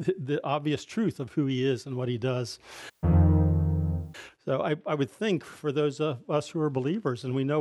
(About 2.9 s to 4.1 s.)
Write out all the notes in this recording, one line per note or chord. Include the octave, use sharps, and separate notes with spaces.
F2 D#3